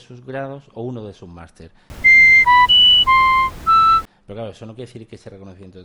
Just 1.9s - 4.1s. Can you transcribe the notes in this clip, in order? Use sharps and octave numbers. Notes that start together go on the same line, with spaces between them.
C7
B5
F#7
C6
E6